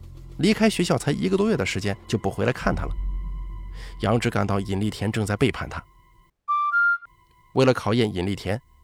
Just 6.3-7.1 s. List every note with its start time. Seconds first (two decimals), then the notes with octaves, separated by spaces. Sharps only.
6.48 D6
6.72 F6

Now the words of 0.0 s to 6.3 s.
离开学校才一个多月的时间，就不回来看他了。杨直感到尹丽田正在背叛他。